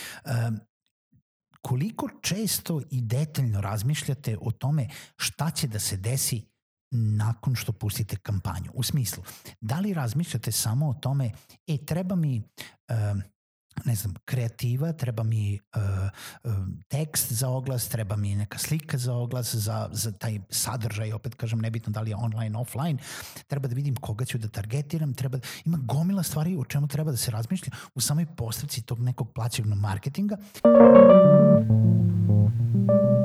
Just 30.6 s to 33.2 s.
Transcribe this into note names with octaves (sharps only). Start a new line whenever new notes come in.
A#3 D5
C#5
A#3 C5
G3 C#5
F#3 D5
D3
A3
A2
A2
F3
G#2
G#2
G#2
A#2
A#2
G3
G#3 D5
B2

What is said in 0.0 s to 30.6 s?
Um, koliko često i detaljno razmišljate o tome šta će da se desi nakon što pustite kampanju. U smislu, da li razmišljate samo o tome, e, treba mi, ne znam, kreativa, treba mi uh, tekst za oglas, treba mi neka slika za oglas, za, za taj sadržaj, opet kažem, nebitno da li je online, offline, treba da vidim koga ću da targetiram, treba, da, ima gomila stvari o čemu treba da se razmišlja u samoj postavci tog nekog plaćevnog marketinga,